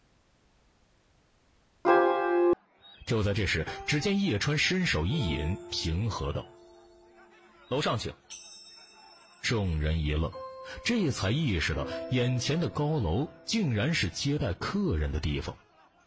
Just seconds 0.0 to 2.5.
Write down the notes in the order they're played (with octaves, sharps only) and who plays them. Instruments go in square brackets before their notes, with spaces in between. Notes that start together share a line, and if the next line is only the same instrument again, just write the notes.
[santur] F4 G4 C5 G#5